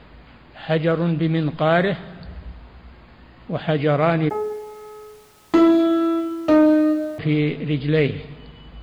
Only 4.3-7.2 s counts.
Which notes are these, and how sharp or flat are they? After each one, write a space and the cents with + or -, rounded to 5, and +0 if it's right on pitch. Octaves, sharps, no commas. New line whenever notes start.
G#4 +40
E4 +10
D#4 -25